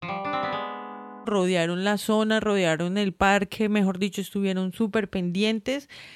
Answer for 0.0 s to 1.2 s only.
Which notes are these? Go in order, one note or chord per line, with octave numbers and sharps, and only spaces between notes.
F3
G3
D4
C4
B3
G#3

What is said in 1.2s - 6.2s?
rodearon la zona, rodearon el parque, mejor dicho, estuvieron súper pendientes.